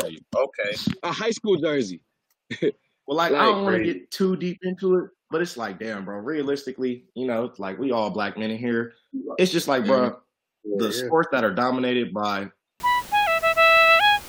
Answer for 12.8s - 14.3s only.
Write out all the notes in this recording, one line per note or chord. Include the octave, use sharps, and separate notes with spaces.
B5
G#5
E5
E5
E5
G#5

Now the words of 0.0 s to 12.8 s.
jersey. Okay, a high school jersey. Well, like, Like, I don't want to get too deep into it, but it's like, damn, bro. Realistically, you know, like we all black men in here. It's just like, bro, the Yeah. sports that are dominated by